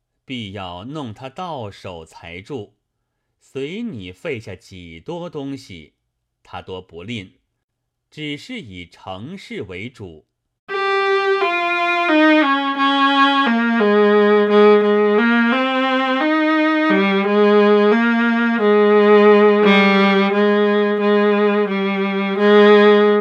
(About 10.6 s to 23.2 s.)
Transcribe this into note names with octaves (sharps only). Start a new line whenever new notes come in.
G4
F4
D#4
C#4
C#4
A#3
G#3
G#3
G#3
A#3
C4
D#4
G3
G#3
A#3
G#3
G3
G#3
G#3
G3
G#3